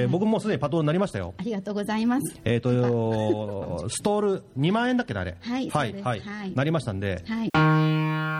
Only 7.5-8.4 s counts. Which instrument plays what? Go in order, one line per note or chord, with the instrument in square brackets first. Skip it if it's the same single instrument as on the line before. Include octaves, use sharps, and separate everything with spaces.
[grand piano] D#3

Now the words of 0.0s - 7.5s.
えー僕もすでにパトロンになりましたよ。ありがとうございます。えっ、と、ストール2万円だっけなあれ。はいはい、はい。はい。なりましたんで、はい。